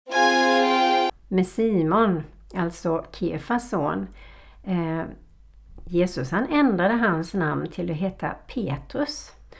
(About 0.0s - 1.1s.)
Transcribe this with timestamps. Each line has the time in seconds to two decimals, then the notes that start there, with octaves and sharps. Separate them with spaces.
0.11 C4 F4 G#4 G#5
0.66 G5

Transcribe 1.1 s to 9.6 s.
med Simon, alltså Kefas son. Eh, Jesus han ändrade hans namn till att heta Petrus